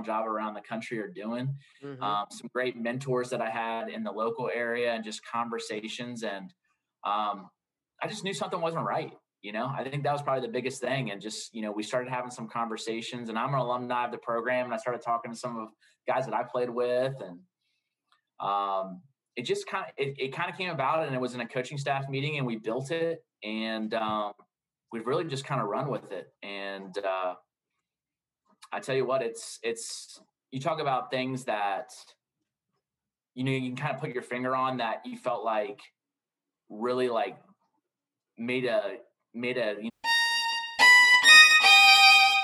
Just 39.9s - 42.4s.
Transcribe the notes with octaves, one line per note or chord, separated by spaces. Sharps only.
A#5
B5
D#6 A#6
G5 D#6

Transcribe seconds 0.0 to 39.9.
job around the country are doing mm-hmm. um, some great mentors that i had in the local area and just conversations and um, i just knew something wasn't right you know? I think that was probably the biggest thing and just you know we started having some conversations and i'm an alumni of the program and i started talking to some of guys that i played with and um, it just kind of it, it kind of came about and it was in a coaching staff meeting and we built it and um, we've really just kind of run with it and uh, i tell you what it's it's you talk about things that you know you can kind of put your finger on that you felt like really like made a made a you